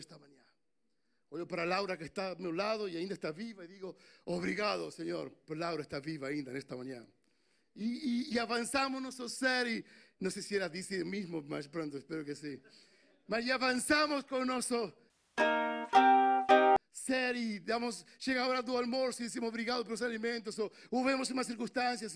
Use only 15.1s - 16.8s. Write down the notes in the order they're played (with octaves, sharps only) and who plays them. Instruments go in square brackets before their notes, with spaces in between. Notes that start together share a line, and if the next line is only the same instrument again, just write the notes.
[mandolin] A#3 D#4 A#4
C4 G4 A#4
C4 D#4 G4 A#4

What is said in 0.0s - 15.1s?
esta mañana. Oyo para Laura que está a mi lado y ainda está viva y digo, obrigado, Señor, por Laura está viva ainda en esta mañana. Y, y, avanzamos nuestro ser y no sé si era dice mismo más pronto, espero que sí. Mas ya avanzamos con nuestro